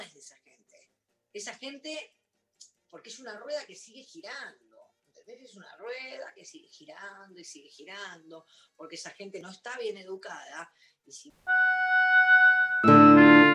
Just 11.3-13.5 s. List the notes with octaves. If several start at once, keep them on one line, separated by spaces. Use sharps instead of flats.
F#5
A2 D3 E6
F4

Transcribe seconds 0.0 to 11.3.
es de esa gente. Esa gente, porque es una rueda que sigue girando, ¿entendés? Es una rueda que sigue girando y sigue girando, porque esa gente no está bien educada. Y si